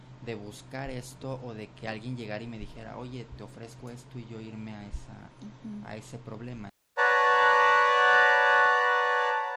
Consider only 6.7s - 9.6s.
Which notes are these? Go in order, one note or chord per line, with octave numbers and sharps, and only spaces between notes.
B4 C#5 D5 F#5 A5 A#5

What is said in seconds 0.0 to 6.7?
de buscar esto, o de que alguien llegara y me dijera, oye, te ofrezco esto y yo irme a esa, a ese problema.